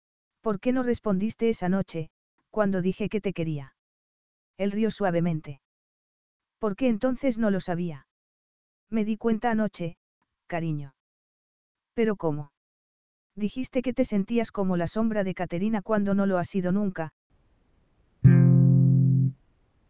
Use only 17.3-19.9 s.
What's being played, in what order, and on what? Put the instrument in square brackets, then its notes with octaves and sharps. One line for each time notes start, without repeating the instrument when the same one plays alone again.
[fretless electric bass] C3 F3